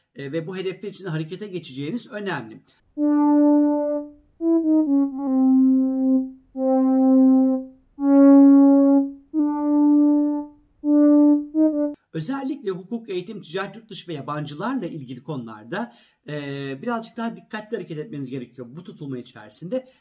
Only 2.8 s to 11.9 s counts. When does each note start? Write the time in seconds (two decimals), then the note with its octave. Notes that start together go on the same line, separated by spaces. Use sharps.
2.97 D4
4.40 E4
4.63 D#4
4.87 C#4
5.12 C4
5.18 C#4
5.27 C4
6.55 C4
7.98 C#4
9.33 D#4
9.39 D4
10.83 D4
11.54 D#4
11.72 D4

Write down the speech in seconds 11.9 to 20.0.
Özellikle hukuk, eğitim, ticaret, yurt dışı ve yabancılarla ilgili konularda e, birazcık daha dikkatli hareket etmeniz gerekiyor bu tutulma içerisinde.